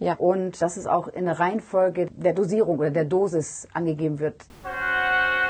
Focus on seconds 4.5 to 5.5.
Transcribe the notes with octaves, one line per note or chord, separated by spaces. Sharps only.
C#4 F#4 C5 F#5